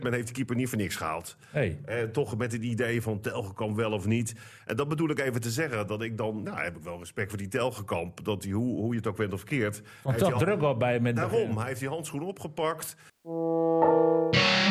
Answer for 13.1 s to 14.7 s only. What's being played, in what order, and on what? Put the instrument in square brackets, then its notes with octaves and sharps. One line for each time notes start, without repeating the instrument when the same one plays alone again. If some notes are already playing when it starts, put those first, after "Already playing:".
[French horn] E3
[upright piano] A#4 D5 A5
[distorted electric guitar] G3 C#5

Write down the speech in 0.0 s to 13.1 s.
men heeft de keeper niet voor niks gehaald. Hey. En toch met het idee van Telgekamp wel of niet. En dat bedoel ik even te zeggen. Dat ik dan, nou heb ik wel respect voor die Telgekamp. Dat hij, hoe, hoe je het ook bent of verkeerd... Want toch druk op bij hem in het Daarom, hij heeft die handschoen opgepakt.